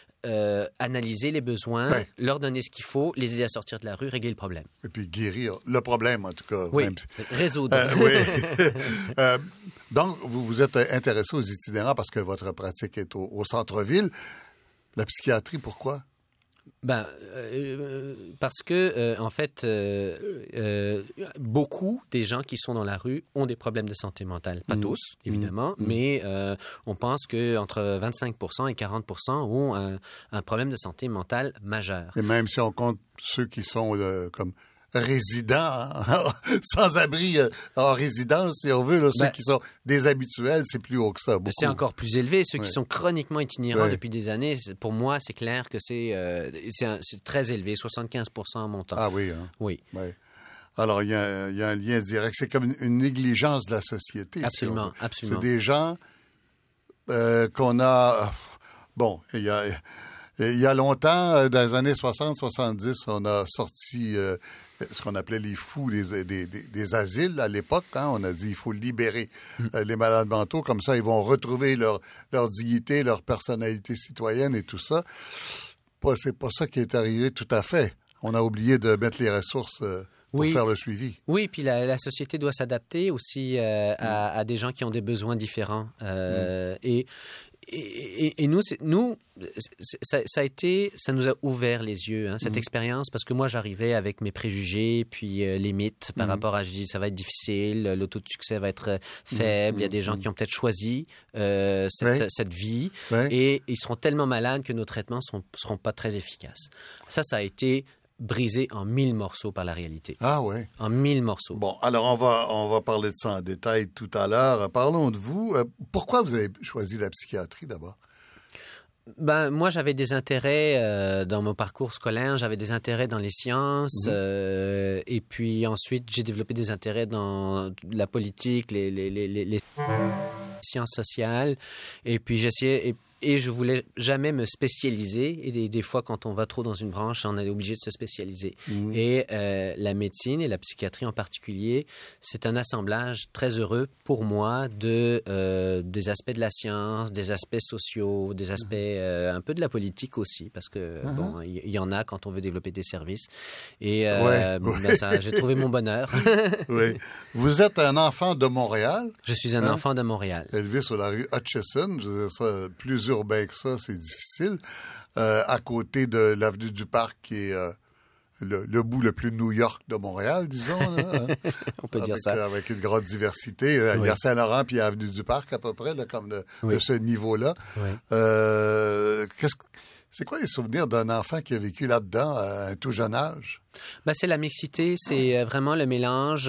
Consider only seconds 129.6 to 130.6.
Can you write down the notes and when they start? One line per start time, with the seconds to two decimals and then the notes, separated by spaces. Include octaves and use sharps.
129.78 D3
129.88 A2
129.98 G3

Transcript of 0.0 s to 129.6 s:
euh, analyser les besoins, leur donner ce qu'il faut, les aider à sortir de la rue, régler le problème. Et puis guérir le problème, en tout cas. Oui, résoudre. Euh, oui. euh, donc, vous vous êtes intéressé aux itinérants parce que votre pratique est au centre-ville. La psychiatrie, pourquoi? Ben, euh, parce que euh, en fait, euh, beaucoup des gens qui sont dans la rue ont des problèmes de santé mentale. Pas mmh. tous, mmh. évidemment, mmh. mais on pense que entre 25% et 40% ont un, un, problème de santé mentale majeur. Et même si on compte ceux qui sont comme résidents, sans abri euh, en résidence, si on veut. Là, ceux ben qui sont des habituels, c'est plus haut que ça. C'est encore plus élevé. Ceux qui sont chroniquement itinérants depuis des années, pour moi, c'est clair que c'est euh, c'est très élevé, 75 en montant. Ah oui. Hein? Oui. Alors, il y, a, il y, a, un lien direct. C'est comme une, négligence de la société. Absolument, absolument. C'est des gens euh, qu'on a... Bon, il y a... Il y a longtemps, dans les années 60-70, on a sorti ce qu'on appelait les fous des, des, des, asiles à l'époque. Hein, on a dit il faut libérer hmm. euh, les malades mentaux, comme ça ils vont retrouver leur, leur dignité, leur personnalité citoyenne et tout ça. C'est pas ça qui est arrivé tout à fait. On a oublié de mettre les ressources euh, pour faire le suivi. Oui, puis la, la société doit s'adapter aussi euh, à, hmm. à, des gens qui ont des besoins différents. Euh, hmm. Et et, et, nous, nous ça, ça, a été, ça nous a ouvert les yeux, hein, cette mm. expérience, parce que moi, j'arrivais avec mes préjugés, puis euh, les mythes par mm. rapport à, je dis, ça va être difficile, le taux de succès va être euh, faible, il y a des gens qui ont peut-être choisi euh, cette, cette, vie, et ils seront tellement malades que nos traitements ne seront pas très efficaces. Ça, ça a été brisé en mille morceaux par la réalité. Ah ouais. En mille morceaux. Bon, alors on va on va parler de ça en détail tout à l'heure. Parlons de vous. Euh, pourquoi vous avez choisi la psychiatrie d'abord? Ben moi j'avais des intérêts euh, dans mon parcours scolaire, j'avais des intérêts dans les sciences mhm. euh, et puis ensuite j'ai développé des intérêts dans la politique, les, les, les, les